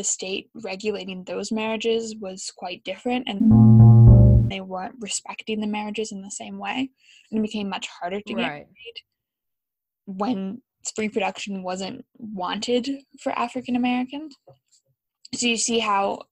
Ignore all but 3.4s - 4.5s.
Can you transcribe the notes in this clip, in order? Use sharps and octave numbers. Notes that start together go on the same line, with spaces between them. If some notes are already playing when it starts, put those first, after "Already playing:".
Already playing: A3 C4
A#2
A#2
C2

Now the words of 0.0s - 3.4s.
state regulating those marriages was quite different and